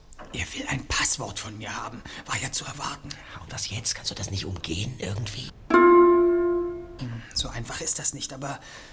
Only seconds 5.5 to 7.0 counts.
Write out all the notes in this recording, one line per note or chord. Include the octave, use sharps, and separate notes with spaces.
E4 F4